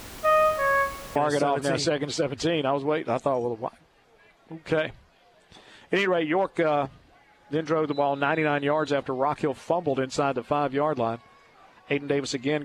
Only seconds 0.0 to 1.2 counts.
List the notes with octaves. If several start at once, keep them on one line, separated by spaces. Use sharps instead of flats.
D#5
C#5